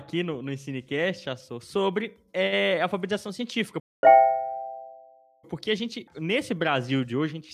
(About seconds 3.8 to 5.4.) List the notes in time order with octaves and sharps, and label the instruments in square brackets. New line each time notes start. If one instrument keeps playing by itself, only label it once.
[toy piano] C5 E5 G5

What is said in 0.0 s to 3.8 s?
aqui no, no EnsineCast, Assô, sobre é, alfabetização científica,